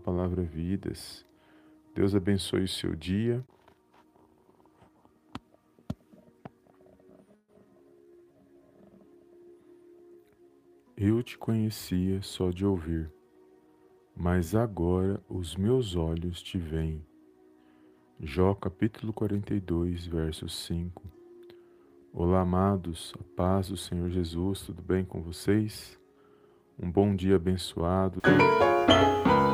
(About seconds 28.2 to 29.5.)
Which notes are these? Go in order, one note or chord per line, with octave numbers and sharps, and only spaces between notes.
G2 C#3 F#3 D4 F#6 G#6
A3 A#4 B5 D7
F4 G#4 C#5
B1 F#2 C#4 E5 F#7 G7
G#4
C#2 A#4 B4 B5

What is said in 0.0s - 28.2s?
Palavra Vidas. Deus abençoe o seu dia. Eu te conhecia só de ouvir, mas agora os meus olhos te veem. Jó capítulo 42, verso 5. Olá, amados, a paz do Senhor Jesus, tudo bem com vocês? Um bom dia abençoado,